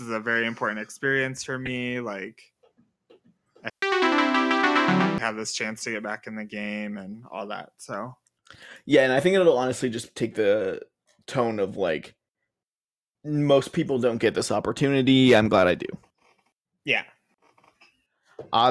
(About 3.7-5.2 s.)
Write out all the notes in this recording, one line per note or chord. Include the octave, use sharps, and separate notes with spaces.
G4
F#4
C4 E4
D4
C4 E4
E4 G4
E4 G4
D4 F#4
C4 E4
D3 F#3
E3 G3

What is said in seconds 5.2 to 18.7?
have this chance to get back in the game and all that. So Yeah, and I think it'll honestly just take the tone of like most people don't get this opportunity. I'm glad I do. yeah, Uh